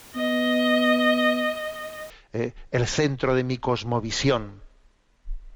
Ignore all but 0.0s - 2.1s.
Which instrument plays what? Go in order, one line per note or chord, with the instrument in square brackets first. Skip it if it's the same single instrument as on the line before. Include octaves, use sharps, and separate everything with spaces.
[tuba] B3 [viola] D#5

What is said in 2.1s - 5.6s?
eh, el centro de mi cosmovisión.